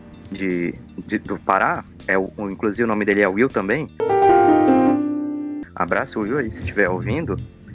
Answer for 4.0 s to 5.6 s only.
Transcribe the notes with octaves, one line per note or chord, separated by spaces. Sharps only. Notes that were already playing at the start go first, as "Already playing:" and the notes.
Already playing: A4 A#4
G4
G4
F4
D#4
C4
D4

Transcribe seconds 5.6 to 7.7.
Abraço, Will, aí se estiver ouvindo.